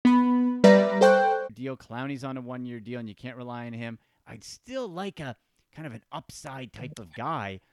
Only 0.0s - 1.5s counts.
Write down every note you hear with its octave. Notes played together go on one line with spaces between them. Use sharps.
B3 B5
G3 B4 D5 E5 A#5 A#6
A4 C5 G5 C#6 F#6 G6